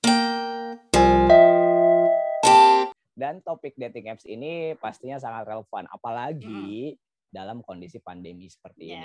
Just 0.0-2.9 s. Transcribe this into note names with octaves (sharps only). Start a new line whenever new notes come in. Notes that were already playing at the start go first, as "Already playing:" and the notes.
A#3 G5
C2 F3 G3 G#5
D#5 E5 G5
A#3 C4 G4 A5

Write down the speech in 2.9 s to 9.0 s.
Dan topik dating apps ini pastinya sangat relevan, apalagi dalam kondisi pandemi seperti ini.